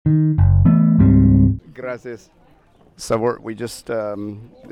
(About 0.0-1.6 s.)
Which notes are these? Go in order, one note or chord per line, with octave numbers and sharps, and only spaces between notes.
D#3
F#1
E3 A3 B3
C#2 G#2 G3 C4